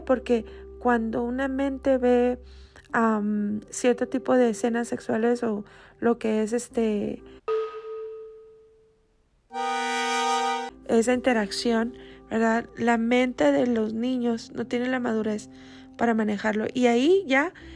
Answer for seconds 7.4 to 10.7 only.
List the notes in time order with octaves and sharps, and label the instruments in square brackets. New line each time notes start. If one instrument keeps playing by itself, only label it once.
[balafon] A4
[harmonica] B3 A#4 G5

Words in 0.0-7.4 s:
Porque cuando una mente ve cierto tipo de escenas sexuales o lo que es este